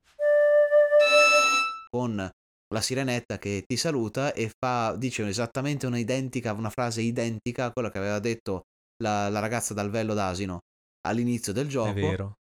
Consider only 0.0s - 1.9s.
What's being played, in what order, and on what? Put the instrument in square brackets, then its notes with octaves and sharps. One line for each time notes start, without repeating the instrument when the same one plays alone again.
[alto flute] D5
[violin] E6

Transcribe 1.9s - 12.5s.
con la sirenetta che ti saluta e fa, dice esattamente una identica, una frase identica a quella che aveva detto la, la ragazza dal vello d'asino all'inizio del gioco vero.